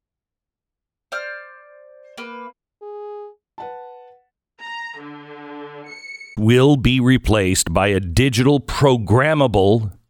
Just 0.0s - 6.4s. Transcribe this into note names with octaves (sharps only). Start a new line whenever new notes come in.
C5 D5 F6
A#3 B4
G#4
B4 F#5 A5
A#5
D3
C#7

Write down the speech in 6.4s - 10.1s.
will be replaced by a digital programmable